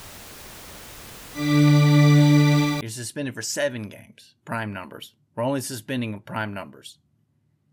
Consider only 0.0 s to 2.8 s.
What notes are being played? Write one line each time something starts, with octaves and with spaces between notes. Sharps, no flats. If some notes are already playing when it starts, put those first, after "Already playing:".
D3 D4 D6 B6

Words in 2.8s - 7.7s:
You're suspended for seven games. Prime numbers. We're only suspending prime numbers.